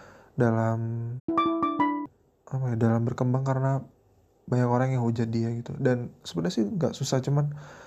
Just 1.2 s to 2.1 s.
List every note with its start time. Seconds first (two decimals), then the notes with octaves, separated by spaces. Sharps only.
1.28 E4
1.38 D6
1.46 E4
1.63 D4 D6
1.79 D4 B5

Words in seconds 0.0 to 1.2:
dalam